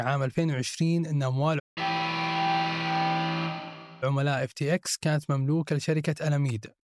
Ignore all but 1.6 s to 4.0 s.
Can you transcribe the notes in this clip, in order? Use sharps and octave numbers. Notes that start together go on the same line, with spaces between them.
E3 G4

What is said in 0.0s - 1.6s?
عام 2020 إن أموال